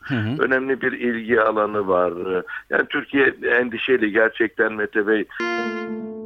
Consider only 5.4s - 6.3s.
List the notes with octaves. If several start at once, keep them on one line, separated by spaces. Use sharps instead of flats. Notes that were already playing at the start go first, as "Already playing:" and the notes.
Already playing: A#3 F4
A#3
A3
A3
A3